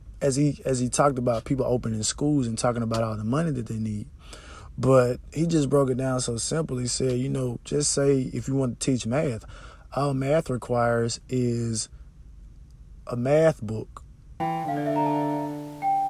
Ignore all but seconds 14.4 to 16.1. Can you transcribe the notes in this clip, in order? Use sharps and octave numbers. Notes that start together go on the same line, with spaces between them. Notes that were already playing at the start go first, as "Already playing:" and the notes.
Already playing: E3 G5 A5 C6
D3 F5
D5
E5
A#5
A5
G5